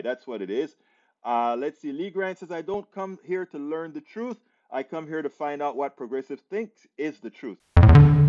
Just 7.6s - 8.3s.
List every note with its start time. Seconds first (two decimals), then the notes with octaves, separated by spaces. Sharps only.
7.77 F2
7.83 A2
7.89 E2
7.95 D3